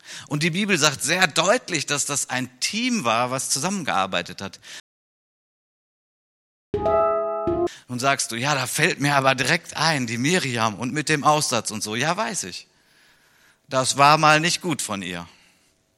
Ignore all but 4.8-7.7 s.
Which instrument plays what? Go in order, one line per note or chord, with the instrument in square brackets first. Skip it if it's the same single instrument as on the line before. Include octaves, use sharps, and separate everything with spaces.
[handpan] G#4
E5
F4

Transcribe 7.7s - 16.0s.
Nun sagst du, ja, da fällt mir aber direkt ein, die Miriam und mit dem Aussatz und so. Ja, weiß ich. Das war mal nicht gut von ihr.